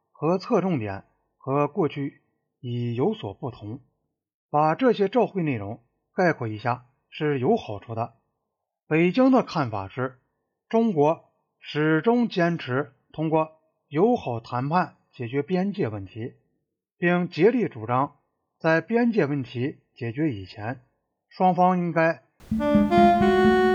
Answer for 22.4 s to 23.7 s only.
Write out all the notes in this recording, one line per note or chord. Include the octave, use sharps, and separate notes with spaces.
A3
D4
G#3
F4
G#3
G#3 F#4
A3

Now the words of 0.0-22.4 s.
和侧重点和过去已有所不同。把这些照会内容概括一下是有好处的。北京的看法是，中国始终坚持通过友好谈判。解决边界问题，并竭力主张，在边界问题解决以前，双方应该